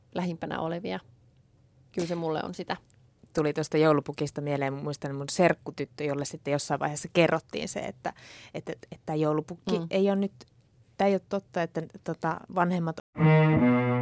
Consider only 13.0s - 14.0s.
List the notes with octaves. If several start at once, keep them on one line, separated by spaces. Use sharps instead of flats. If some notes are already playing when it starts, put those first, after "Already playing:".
D#3
B2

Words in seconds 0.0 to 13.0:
lähimpänä olevia. Kyllä se mulle on sitä tuli tuosta joulupukista mieleen, muistan mun serkkutyttö, jolle sitten jossain vaiheessa kerrottiin se, että, että, että joulupukki mm. ei ole nyt, tämä ei ole totta, että tota, vanhemmat